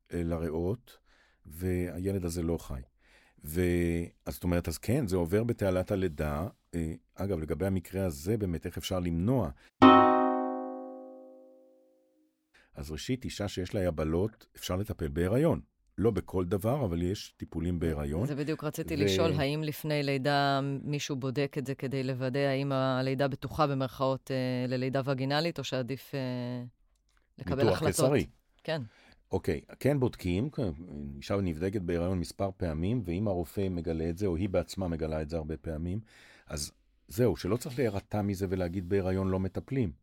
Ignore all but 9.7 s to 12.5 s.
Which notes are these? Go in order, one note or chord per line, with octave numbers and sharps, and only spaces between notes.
C4 D#4 F#4 D#5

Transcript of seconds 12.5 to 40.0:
אז ראשית, אישה שיש לה יבלות, אפשר לטפל בהיריון. לא בכל דבר, אבל יש טיפולים בהיריון. זה בדיוק רציתי ו... לשאול, האם לפני לידה מישהו בודק את זה כדי לוודא האם הלידה בטוחה במרכאות אה, ללידה וגינלית, או שעדיף אה, לקבל החלטות? ניתוח קיסרי. כן. אוקיי, כן בודקים, אישה נבדקת בהיריון מספר פעמים, ואם הרופא מגלה את זה, או היא בעצמה מגלה את זה הרבה פעמים, אז זהו, שלא צריך להירתע מזה ולהגיד בהיריון לא מטפלים.